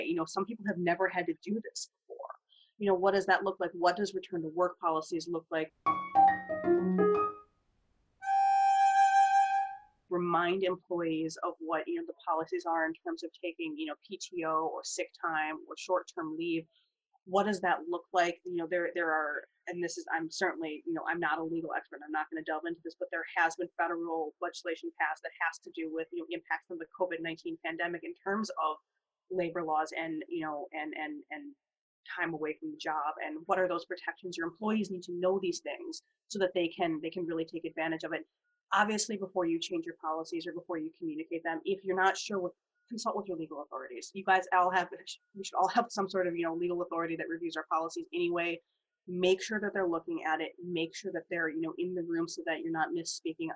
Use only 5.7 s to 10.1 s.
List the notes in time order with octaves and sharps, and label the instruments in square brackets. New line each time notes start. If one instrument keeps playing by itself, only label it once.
[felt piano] C#6
G5
A#6
D#5
F4
F#3
G#4
D#6
[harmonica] G5 G#5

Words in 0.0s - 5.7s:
You know, some people have never had to do this. You know, what does that look like? What does return to work policies look like?